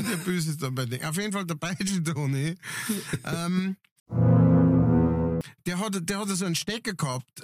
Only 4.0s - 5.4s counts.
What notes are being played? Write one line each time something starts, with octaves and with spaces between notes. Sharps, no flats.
F2 A#2 E3 F3
E2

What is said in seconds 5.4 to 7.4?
der hat, der hat so einen Stecker gehabt,